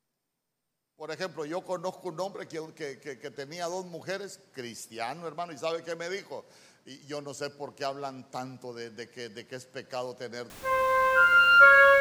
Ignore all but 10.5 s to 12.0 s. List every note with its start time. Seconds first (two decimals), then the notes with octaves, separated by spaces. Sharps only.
10.65 C5
11.17 F6
11.61 C#5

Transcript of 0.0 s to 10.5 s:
Por ejemplo, yo conozco un hombre que, que, tenía dos mujeres, cristiano hermano, y ¿sabe qué me dijo? Y yo no sé por qué hablan tanto de, que, de que es pecado tener